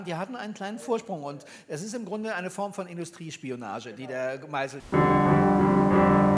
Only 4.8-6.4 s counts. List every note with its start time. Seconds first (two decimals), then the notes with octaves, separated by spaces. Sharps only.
4.92 F2 D3 G3
5.25 F2 D3 G3
5.58 F2 D3 G3
5.91 F2 D3 G3